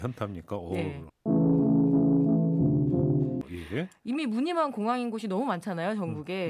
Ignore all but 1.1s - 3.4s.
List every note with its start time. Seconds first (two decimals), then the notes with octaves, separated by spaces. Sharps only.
1.26 C#3 E3 A3
1.58 C#3 E3 A3
1.93 C#3 E3 A3
2.26 C#3 E3 A3
2.59 D2 C3 F3
2.92 D2 C3 F3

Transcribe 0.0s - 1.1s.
현타입니까? 오, 네.